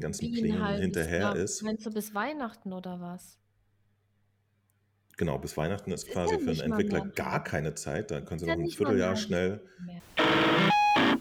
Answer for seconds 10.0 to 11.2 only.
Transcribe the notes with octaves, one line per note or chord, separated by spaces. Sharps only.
D#4 E4 A4 B4 D#5
E3 G3
G#5
A3 B3 C#4 D4 E4 G4